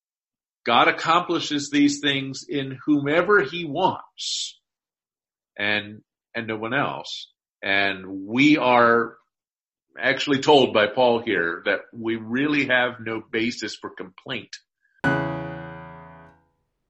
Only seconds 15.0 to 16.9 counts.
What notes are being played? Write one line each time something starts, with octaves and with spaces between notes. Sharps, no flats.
E2 C#3 F#6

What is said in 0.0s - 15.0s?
God accomplishes these things in whomever He wants, and and no one else. And we are actually told by Paul here that we really have no basis for complaint.